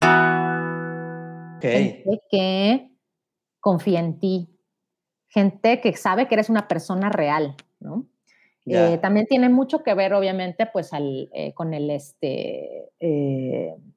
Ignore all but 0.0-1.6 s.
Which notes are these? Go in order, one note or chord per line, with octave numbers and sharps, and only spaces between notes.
E3 B3 F#4